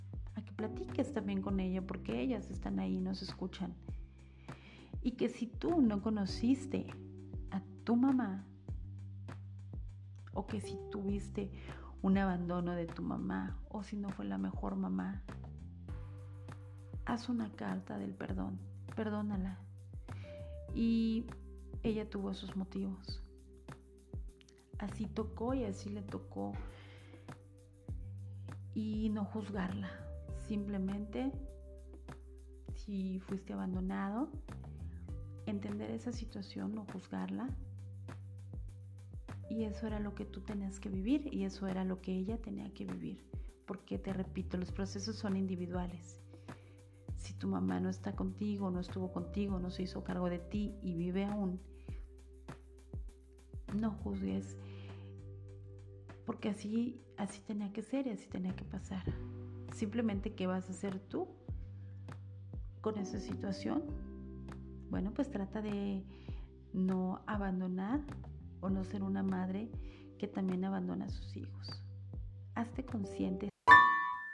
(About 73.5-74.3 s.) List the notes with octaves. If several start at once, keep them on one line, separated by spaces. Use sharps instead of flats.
B5 C#6 D6 A6